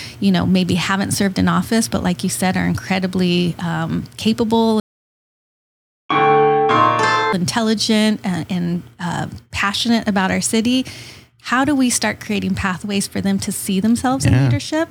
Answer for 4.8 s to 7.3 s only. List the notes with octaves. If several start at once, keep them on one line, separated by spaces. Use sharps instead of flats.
A2 D3 A4 G5 C#6
A#2 D#4 C6 C#6
A4 C5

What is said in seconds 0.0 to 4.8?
you know, maybe haven't served in office, but like you said, are incredibly um, capable,